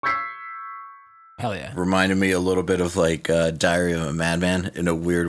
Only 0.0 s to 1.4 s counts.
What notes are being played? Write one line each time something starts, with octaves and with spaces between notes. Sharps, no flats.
C#6 E6 G6 G#6 B6 C7